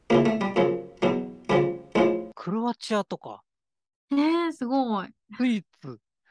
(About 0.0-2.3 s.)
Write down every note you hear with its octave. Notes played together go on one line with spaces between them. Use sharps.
C#2 C#3 E3 A#3
A3
G3
F#2 C#3 F3
E2 B2 F#3
D2 C#3 F3 G3
A1 A2 F3 G#3